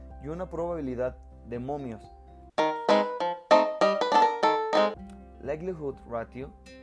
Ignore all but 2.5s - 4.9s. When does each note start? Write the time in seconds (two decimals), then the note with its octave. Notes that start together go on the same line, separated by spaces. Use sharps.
2.58 D#3 A#4
2.89 G#3 C4 D#4 B4
3.20 F3
3.51 A3 C4 D#4 D#5
3.81 G3 D#5
4.01 B4
4.12 B3 D4 A4
4.22 A#4
4.43 D#3 A4
4.73 G#3 C4 D#4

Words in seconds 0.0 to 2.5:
y una probabilidad de momios,